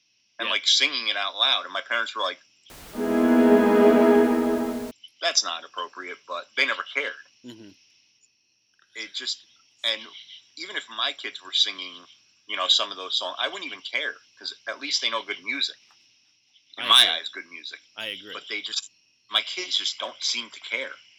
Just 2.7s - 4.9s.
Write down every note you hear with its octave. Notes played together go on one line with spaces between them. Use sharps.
G#3 A#3 B3 D#4 E4 G#4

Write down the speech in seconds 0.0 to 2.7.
and Yeah. like singing it out loud, and my parents were like,